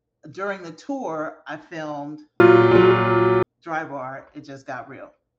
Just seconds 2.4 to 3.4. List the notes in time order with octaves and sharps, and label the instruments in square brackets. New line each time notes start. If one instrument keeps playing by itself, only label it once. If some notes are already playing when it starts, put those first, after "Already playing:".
Already playing: [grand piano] A#2 F#3 F4
A#2 F#3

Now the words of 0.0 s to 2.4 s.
during the tour, I filmed